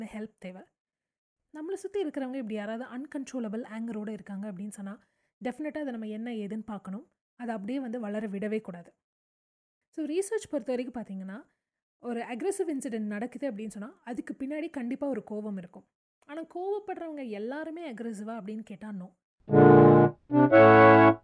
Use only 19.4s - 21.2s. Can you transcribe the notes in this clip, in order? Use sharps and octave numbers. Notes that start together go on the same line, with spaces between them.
A#2 D3 G#3
C3 D4
A2 C#4 E4 C#5 E5 F#5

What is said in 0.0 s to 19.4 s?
வந்து ஹெல்ப் தேவை. நம்மளை சுற்றி இருக்கிறவங்க இப்படி யாராவது அன்கன்ட்ரோலபிள் ஆங்கரோடு இருக்காங்க அப்படின்னு சொன்னால் டெஃபினட்டாக அதை நம்ம என்ன ஏதுன்னு பார்க்கணும். அதை அப்படியே வந்து வளர விடவே கூடாது. ஸோ ரீசர்ச் பொறுத்த வரைக்கும் பார்த்தீங்கன்னா ஒரு அக்ரெசிவ் இன்சிடென்ட் நடக்குது அப்படின்னு சொன்னால் அதுக்கு பின்னாடி கண்டிப்பாக ஒரு கோபம் இருக்கும். ஆனால் கோவப்படுறவங்க எல்லாருமே அக்ரெசிவாக அப்படின்னு கேட்டால் நோ